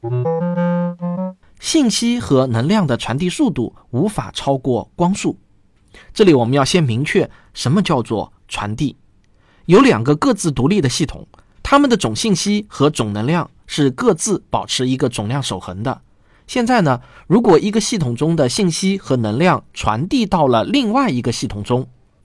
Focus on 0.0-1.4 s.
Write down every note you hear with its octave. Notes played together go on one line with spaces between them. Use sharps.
A#2
B2
E3
F3
F3
F3
F#3